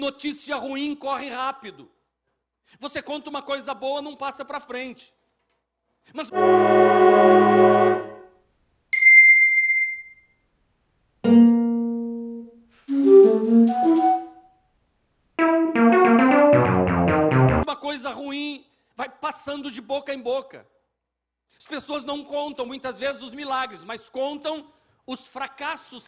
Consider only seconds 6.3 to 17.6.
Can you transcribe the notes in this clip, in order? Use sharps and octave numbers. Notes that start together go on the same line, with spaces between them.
A2 G#3 F#4
C7
A#3
C#4
G4
A3
A#3
F#5
E4
F#5
E4
A#3
F#4
A#3
C4
D4
B2
F#2
F2
D#3
C3
D#2